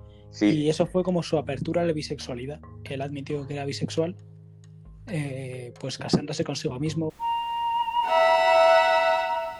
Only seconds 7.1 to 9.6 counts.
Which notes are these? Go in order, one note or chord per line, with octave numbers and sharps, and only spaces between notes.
A#5
E5 F#5